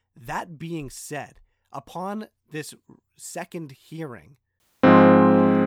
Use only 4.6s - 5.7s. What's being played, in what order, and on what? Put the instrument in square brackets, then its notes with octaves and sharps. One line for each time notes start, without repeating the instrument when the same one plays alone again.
[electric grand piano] G#2 F3 G#3 C4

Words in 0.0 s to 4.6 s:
That being said, upon this second hearing